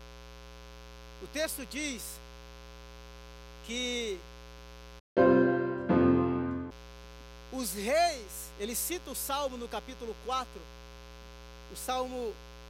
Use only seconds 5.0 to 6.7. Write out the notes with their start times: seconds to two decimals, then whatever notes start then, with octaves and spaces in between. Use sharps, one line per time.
5.17 C3 G3 C4 F4 C5
5.89 F2 C3 F3 C4